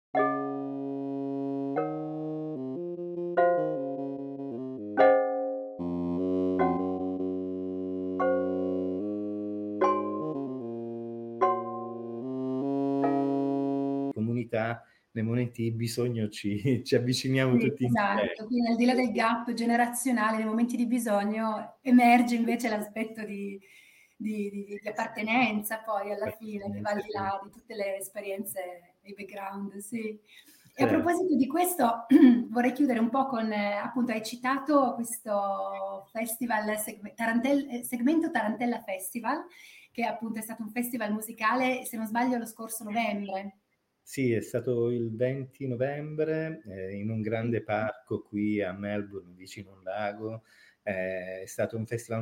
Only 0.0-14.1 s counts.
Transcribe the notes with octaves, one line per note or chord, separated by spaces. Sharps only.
C#3 G#4 D#5 F#5
D#3 A#4 C#5 F#5
C3
F3
F3
F3
F3 F#4 C5 F5
D#3
C#3
C#3
C#3
C#3
A#2
C3
G#2
C#4 G#4 C5 D#5 F#5
F2
F#2
F2 C#4 F#4 C#5 F#5
F#2
F#2
F#2
C5 F#5 C#6
G#2
F#4 C#5 G#5 C6
D#3
C#3
C3
A#2
F#4 C#5 F#5 C6
C3
C#3
D#4 A#4 F5 G#5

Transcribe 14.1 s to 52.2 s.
comunità, nei momenti di bisogno ci, ci avviciniamo sì, tutti esatto. insieme. quindi al di là del gap generazionale, nei momenti di bisogno emerge invece l'aspetto di, di, di, di appartenenza poi alla fine, che va al di là di tutte le esperienze e background, sì. E a proposito di questo, vorrei chiudere un po' con, eh, appunto, hai citato questo festival, seg- Tarantella, eh, segmento Tarantella Festival, che appunto è stato un festival musicale, se non sbaglio, lo scorso novembre. Sì, è stato il 20 novembre eh, in un grande parco qui a Melbourne, vicino a un lago, eh, è stato un festival